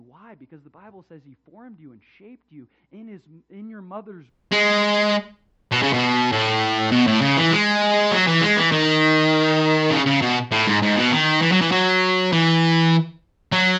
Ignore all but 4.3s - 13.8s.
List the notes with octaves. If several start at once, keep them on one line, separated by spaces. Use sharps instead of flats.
G#3
B2
C#3
B2
A2
B2
A2
C#3
E3
G#3
F#3
E3
G#3
E3
D#3
C#3
C#3
B2
A2
G#2
G#2
B2
D#3
E3
F#3
E3
F#3
E3
F#3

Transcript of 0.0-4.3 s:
Why? Because the Bible says He formed you and shaped you in, his, in your mother's